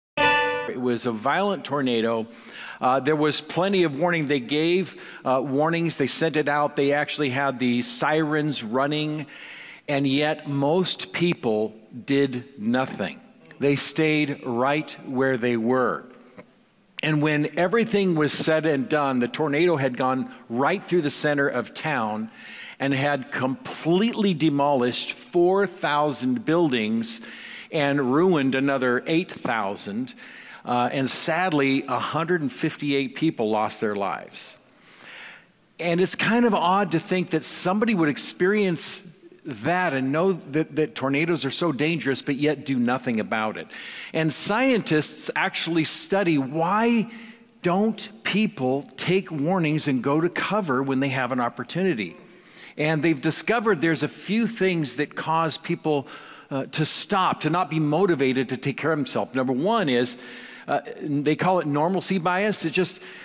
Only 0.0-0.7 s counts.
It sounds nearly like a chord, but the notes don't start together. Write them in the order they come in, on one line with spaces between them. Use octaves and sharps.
D4 D5 B4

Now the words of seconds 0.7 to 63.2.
It was a violent tornado. Uh, there was plenty of warning. They gave uh, warnings, they sent it out. They actually had the sirens running, and yet most people did nothing. They stayed right where they were. And when everything was said and done, the tornado had gone right through the center of town and had completely demolished 4,000 buildings and ruined another 8,000. Uh, and sadly, 158 people lost their lives. And it's kind of odd to think that somebody would experience that and know that, that tornadoes are so dangerous, but yet do nothing about it. And scientists actually study why don't people take warnings and go to cover when they have an opportunity? And they've discovered there's a few things that cause people uh, to stop, to not be motivated to take care of himself. Number one is uh, they call it normalcy bias. It just